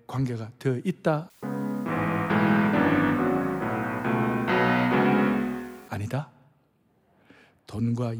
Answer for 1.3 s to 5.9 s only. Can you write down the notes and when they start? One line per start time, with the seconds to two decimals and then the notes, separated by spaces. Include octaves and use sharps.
1.42 C#3 G#3 B3
1.86 A1 G#2 E3
2.29 B1 A2 E3 G#3
2.73 G#1 F#2 E3 B3 D4
3.17 G#1 G#2 F#3 C#4 F#4
3.60 B1 A2 F#3 B3
4.04 C#2 B2 A3
4.48 B1 B2 F#3
4.91 D2 C#3 G#3 B3 F#4